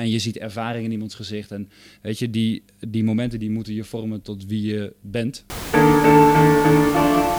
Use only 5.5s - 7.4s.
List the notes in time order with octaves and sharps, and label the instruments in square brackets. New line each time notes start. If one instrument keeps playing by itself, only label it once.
[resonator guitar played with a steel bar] D#3 A#3 D4 A4
D#3 A#3 D4 A4
D#3 A#3 D4 A4
D#3 A#3 D4 A4
F3 A3 D4 F4